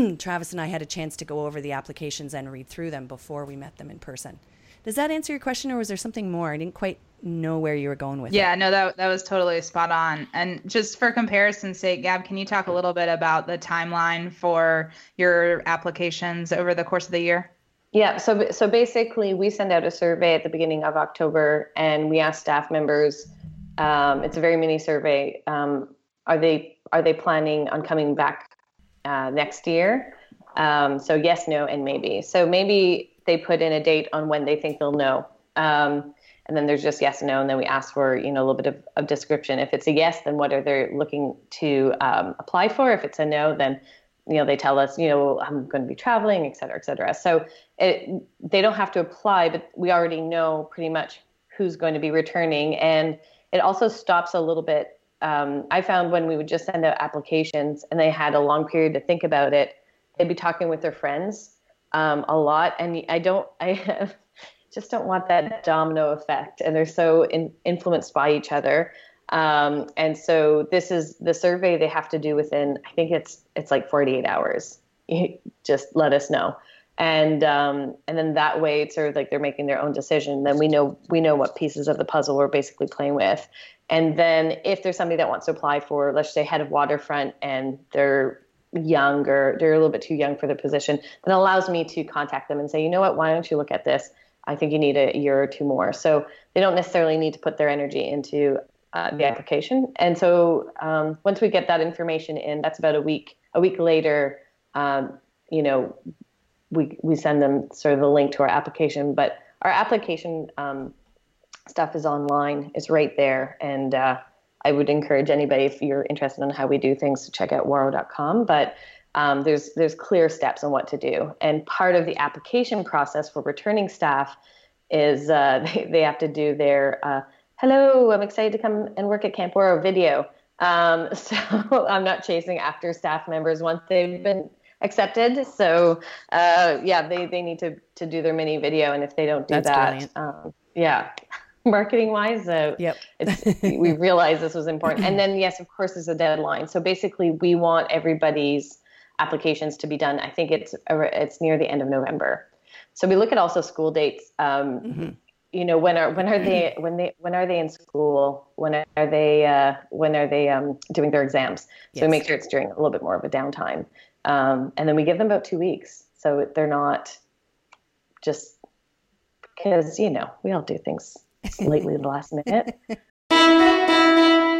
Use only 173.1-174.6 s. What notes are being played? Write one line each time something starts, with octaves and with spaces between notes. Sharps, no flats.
E4
F#4
E4
E4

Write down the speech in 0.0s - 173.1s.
Travis and I had a chance to go over the applications and read through them before we met them in person. Does that answer your question, or was there something more? I didn't quite know where you were going with yeah, it. Yeah, no, that that was totally spot on. And just for comparison's sake, Gab, can you talk a little bit about the timeline for your applications over the course of the year? Yeah, so so basically, we send out a survey at the beginning of October, and we ask staff members. Um, it's a very mini survey. Um, are they are they planning on coming back uh, next year? Um, so yes, no, and maybe. So maybe they put in a date on when they think they'll know. Um, and then there's just yes and no, and then we ask for you know a little bit of, of description. If it's a yes, then what are they looking to um, apply for? If it's a no, then you know they tell us you know I'm going to be traveling, et cetera, et cetera. So it, they don't have to apply, but we already know pretty much who's going to be returning, and it also stops a little bit. Um, I found when we would just send out applications and they had a long period to think about it, they'd be talking with their friends um, a lot, and I don't, I just don't want that domino effect, and they're so in, influenced by each other. Um, and so this is the survey they have to do within. I think it's it's like 48 hours. just let us know, and um, and then that way it's sort of like they're making their own decision. Then we know we know what pieces of the puzzle we're basically playing with, and then if there's somebody that wants to apply for, let's say head of waterfront, and they're young or they're a little bit too young for the position, then allows me to contact them and say, you know what, why don't you look at this? I think you need a year or two more. So they don't necessarily need to put their energy into uh, the application. And so um, once we get that information in, that's about a week. A week later, um, you know, we we send them sort of the link to our application. But our application um, stuff is online. It's right there, and uh, I would encourage anybody if you're interested in how we do things to check out ouareau.com. But um, there's there's clear steps on what to do, and part of the application process for returning staff is uh, they, they have to do their uh, hello, I'm excited to come and work at Camp Ouareau video. Um, so I'm not chasing after staff members once they've been accepted. So uh, yeah, they, they need to, to do their mini video. And if they don't do That's that, um, yeah, marketing wise, uh, yep. we realized this was important. And then yes, of course, there's a deadline. So basically we want everybody's applications to be done. I think it's, it's near the end of November. So we look at also school dates. Um, mm-hmm you know when are when are they when they when are they in school when are they uh, when are they um, doing their exams so yes. we make sure it's during a little bit more of a downtime um, and then we give them about two weeks so they're not just because you know we all do things lately the last minute